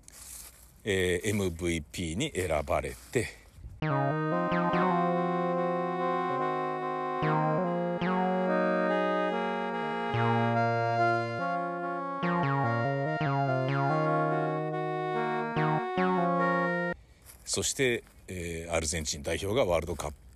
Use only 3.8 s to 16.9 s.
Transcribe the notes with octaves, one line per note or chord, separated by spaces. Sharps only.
D#3
C#3 D#4
D#3
F3 C4
F3
F3 F#4
F#3
F3
C4
F#4
C4
C#3
D#3 F#4
C4
D#3 A#3
F#3
F3 G#4
F3
F#3 A#3
D#4
G#4
A#3
F3 G#4
D#3
F3
C3
A#2 A#3
F5
F4
F3 C#4
C#4
F3 A#4
C#3
A#2 F5
C#3
D#3 F5
D#3
C#3
C3 F4
C#3
D#3 C#4
F#4
F#4
A#3
D#3 F#4
F#3 C#4
F3
A#4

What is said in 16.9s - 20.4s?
そして、えー、アルゼンチン代表がワールドカッ